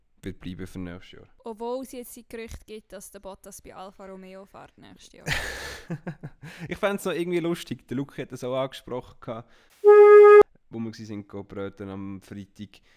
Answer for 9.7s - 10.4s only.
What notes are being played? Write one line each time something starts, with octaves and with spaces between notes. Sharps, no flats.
G#4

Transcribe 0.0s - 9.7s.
wird bleiben für nächstes Jahr. Obwohl es jetzt die Gerüchte gibt, dass der Bottas bei Alfa Romeo fährt nächstes Jahr. ich fände es noch irgendwie lustig. Der Luke hat das auch angesprochen,